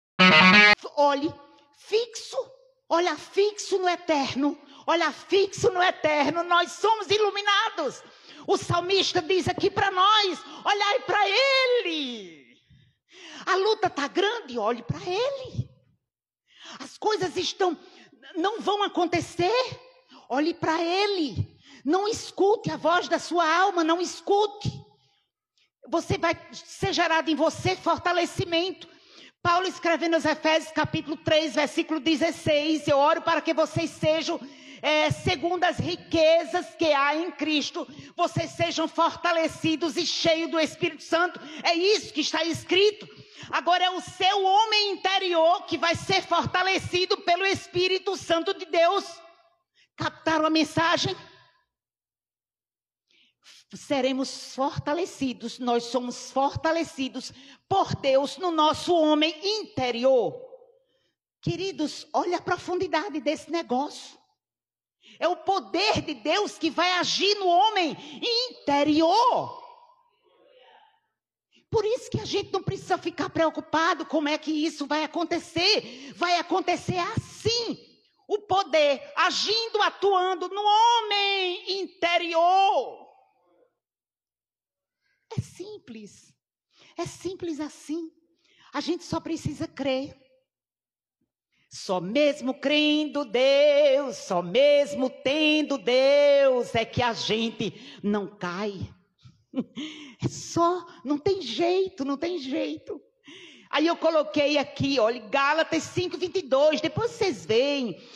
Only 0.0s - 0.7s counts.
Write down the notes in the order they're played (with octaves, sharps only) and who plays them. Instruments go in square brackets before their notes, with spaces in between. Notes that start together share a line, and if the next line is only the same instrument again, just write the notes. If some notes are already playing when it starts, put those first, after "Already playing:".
[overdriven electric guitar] F#3
D#3
F#3
G#3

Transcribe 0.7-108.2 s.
olhe fixo, olha fixo no eterno, olha fixo no eterno, nós somos iluminados. O salmista diz aqui para nós: olhai para ele. A luta está grande, olhe para ele. As coisas estão, não vão acontecer, olhe para ele. Não escute a voz da sua alma, não escute. Você vai ser gerado em você fortalecimento. Paulo escrevendo aos Efésios capítulo 3, versículo 16, eu oro para que vocês sejam é, segundo as riquezas que há em Cristo, vocês sejam fortalecidos e cheios do Espírito Santo. É isso que está escrito. Agora é o seu homem interior que vai ser fortalecido pelo Espírito Santo de Deus. Captaram a mensagem? Seremos fortalecidos, nós somos fortalecidos por Deus no nosso homem interior. Queridos, olha a profundidade desse negócio. É o poder de Deus que vai agir no homem interior. Por isso que a gente não precisa ficar preocupado como é que isso vai acontecer. Vai acontecer assim. O poder agindo, atuando no homem interior. É simples. É simples assim. A gente só precisa crer. Só mesmo crendo Deus, só mesmo tendo Deus, é que a gente não cai. É só, não tem jeito, não tem jeito. Aí eu coloquei aqui, olha, Gálatas 5:22. Depois vocês veem,